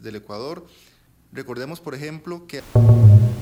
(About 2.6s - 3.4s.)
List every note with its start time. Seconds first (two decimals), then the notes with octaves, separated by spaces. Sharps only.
2.75 A#2
2.89 A#2
3.03 G#2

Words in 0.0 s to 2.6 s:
del Ecuador. Recordemos, por ejemplo, que